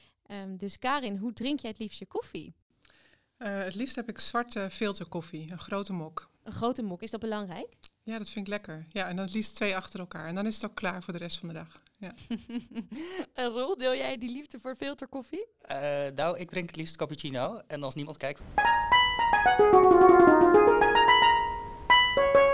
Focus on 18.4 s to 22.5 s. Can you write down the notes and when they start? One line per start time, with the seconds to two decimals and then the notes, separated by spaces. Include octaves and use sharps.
18.58 G#5
18.65 A#5
18.92 B5
19.19 A#5
19.33 G#5
19.46 F#5
19.59 G#4
19.73 F#4
19.83 F#4
19.91 F4
20.01 F#4
20.09 F4
20.20 F4
20.27 D#4
20.41 F4
20.54 G#4
20.67 A#4
20.81 G#5
20.95 A#5
21.08 B5
21.22 A#5
21.90 B5
22.17 C#5
22.35 C#5